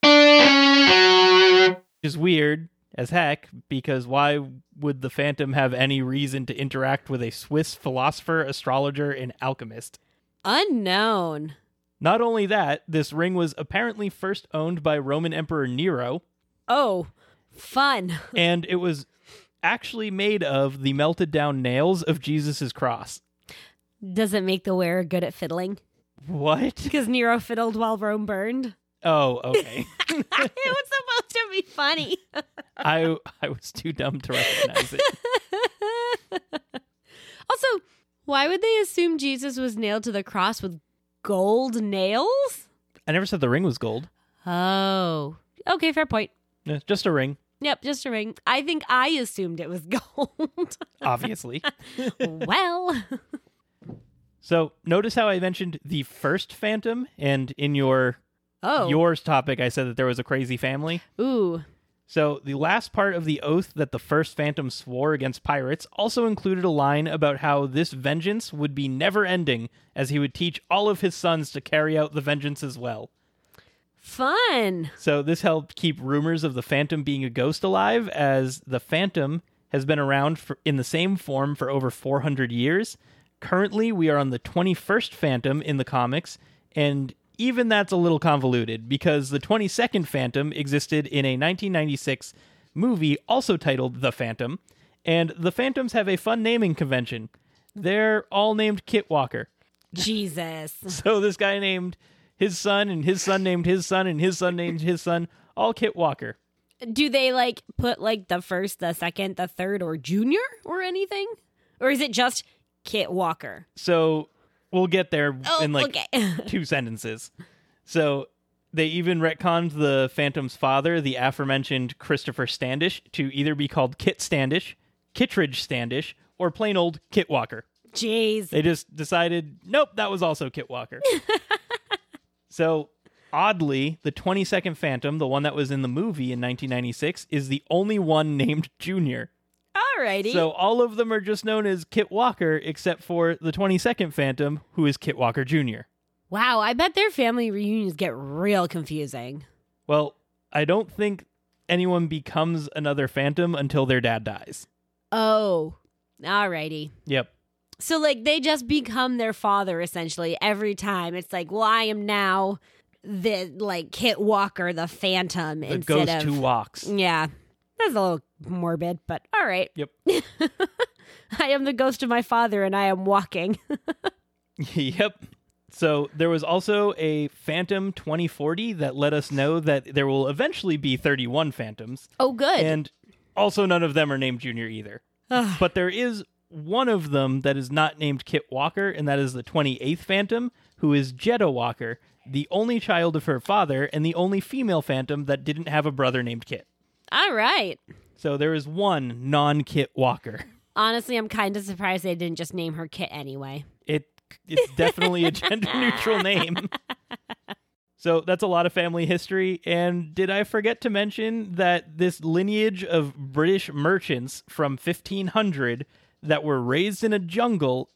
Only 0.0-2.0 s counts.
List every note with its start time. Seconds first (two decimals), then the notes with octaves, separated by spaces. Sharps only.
0.04 D4
0.40 B3
0.45 C#4
0.87 F#3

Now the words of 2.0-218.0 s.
is weird as heck because why would the Phantom have any reason to interact with a Swiss philosopher, astrologer, and alchemist? Unknown. Not only that, this ring was apparently first owned by Roman Emperor Nero, Oh, fun. and it was actually made of the melted down nails of Jesus's cross. Does it make the wearer good at fiddling? What? Because Nero fiddled while Rome burned. Oh, okay. it was supposed to be funny. I I was too dumb to recognize it. Also, why would they assume Jesus was nailed to the cross with gold nails? I never said the ring was gold. Oh, okay, fair point. Yeah, Just a ring, Yep, just a ring. I think I assumed it was gold. obviously. well, so notice how I mentioned the first Phantom, and in your oh, yours topic, I said that there was a crazy family. ooh, So the last part of the oath that the first Phantom swore against pirates also included a line about how this vengeance would be never ending, as he would teach all of his sons to carry out the vengeance as well. Fun. So this helped keep rumors of the Phantom being a ghost alive, as the Phantom has been around for, in the same form for over 400 years. Currently, we are on the 21st Phantom in the comics, and even that's a little convoluted because the 22nd Phantom existed in a 1996 movie also titled The Phantom, and the Phantoms have a fun naming convention. They're all named Kit Walker. Jesus. So this guy named his son, and his son named his son, and his son named his son, all Kit Walker. Do they like put like the first, the second, the third, or junior or anything? Or is it just Kit Walker? So we'll get there Oh, in like okay. two sentences. So they even retconned the Phantom's father, the aforementioned Christopher Standish, to either be called Kit Standish, Kittredge Standish, or plain old Kit Walker. Jeez. They just decided, nope, that was also Kit Walker. so, oddly, the 22nd Phantom, the one that was in the movie in 1996, is the only one named Junior. Alrighty. So, all of them are just known as Kit Walker, except for the 22nd Phantom, who is Kit Walker Jr. wow, I bet their family reunions get real confusing. Well, I don't think anyone becomes another Phantom until their dad dies. Oh, alrighty. Yep. So like they just become their father essentially every time. It's like, well, I am now the like Kit Walker, the Phantom, The instead ghost of who walks. yeah. That's a little morbid, but all right. Yep. I am the ghost of my father, and I am walking. yep. So there was also a Phantom 2040 that let us know that there will eventually be 31 Phantoms, oh, good. and also none of them are named Junior either. but there is one of them that is not named Kit Walker, and that is the 28th Phantom, who is Jetta Walker, the only child of her father and the only female Phantom that didn't have a brother named Kit. all right. So there is one non-Kit Walker. Honestly, I'm kind of surprised they didn't just name her Kit anyway. It it's definitely a gender neutral name. So that's a lot of family history. And did I forget to mention that this lineage of British merchants from 1500 that were raised in a jungle